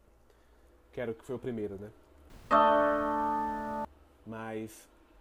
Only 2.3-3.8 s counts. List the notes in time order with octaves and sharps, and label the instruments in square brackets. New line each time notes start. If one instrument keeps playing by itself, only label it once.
[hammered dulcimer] A3 D4 D#5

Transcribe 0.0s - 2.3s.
Quero que foi o primeiro, né?